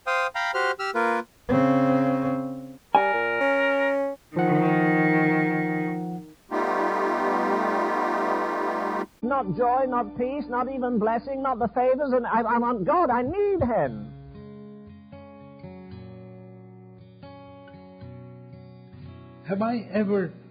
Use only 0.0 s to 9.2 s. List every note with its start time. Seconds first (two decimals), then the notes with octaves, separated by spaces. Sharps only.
0.07 C5 F5 G5 D#6
0.35 F5 G5 A#5 B5
0.54 F#4 G4 C5 F6
0.79 G4 E6 F6
0.95 A#3 F4 A#4 B4
1.49 C#3 C4
2.95 G3 A#4 G#5
3.13 A#2
3.40 C#4
4.36 D#3 F3 F#5
6.51 G3 A3 B3 D#4 F4 G4